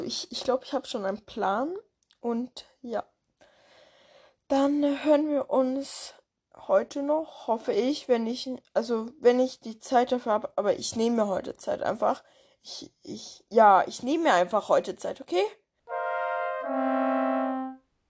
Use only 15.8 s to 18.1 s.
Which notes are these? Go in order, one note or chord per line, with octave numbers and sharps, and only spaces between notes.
A#4 C5 D#5 F5
C4 C#4 D#5 E5